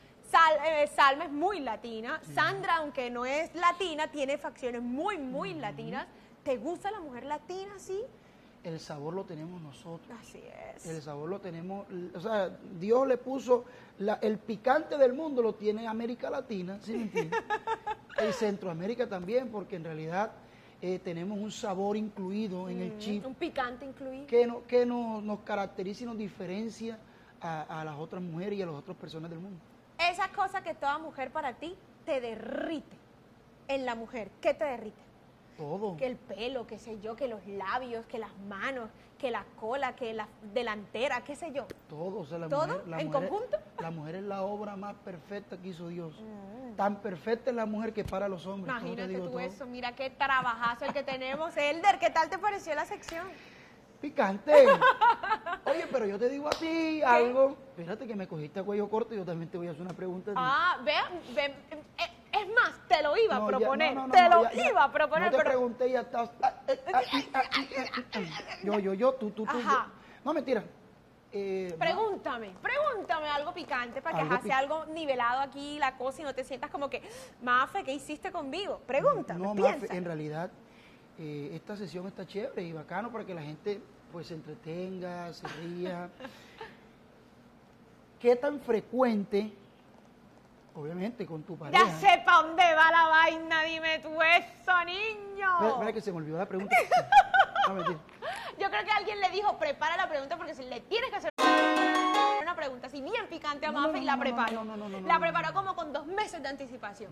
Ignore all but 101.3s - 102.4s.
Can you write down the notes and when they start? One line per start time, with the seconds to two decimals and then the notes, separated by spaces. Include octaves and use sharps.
101.38 D#4 F#4 C5 D#5 A#5
101.57 D#5
101.76 D#4 F#4
101.95 C#6
102.14 G#4 C#5 D#6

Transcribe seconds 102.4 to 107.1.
una pregunta así bien picante a No, no, Mafe no, y la no, no, preparó. no, no, no, no, la no, preparó no. como con dos meses de anticipación.